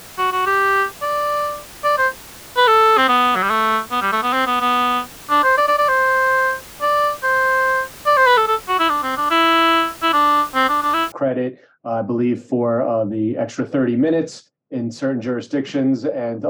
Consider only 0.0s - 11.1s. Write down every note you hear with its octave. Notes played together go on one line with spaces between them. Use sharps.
F#4
F#4
G4
D5
D5
C5
B4
A4
C4
B3
F#3
G3
A3
B3
G3
A3
B3
C4
B3
B3
D4
C5
D5
D5
D5
C5
D5
C5
D5
C5
B4
A4
A4
F#4
E4
D4
C4
D4
E4
E4
D4
C4
D4
D4
E4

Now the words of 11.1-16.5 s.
credit uh, i believe for uh, the extra 30 minutes in certain jurisdictions and a